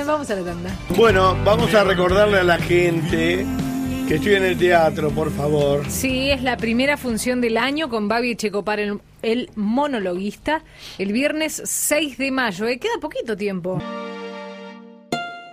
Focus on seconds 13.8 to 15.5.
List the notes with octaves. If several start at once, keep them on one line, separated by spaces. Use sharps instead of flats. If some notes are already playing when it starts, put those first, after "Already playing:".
Already playing: G3 A#3 D4 A#4 D5
F5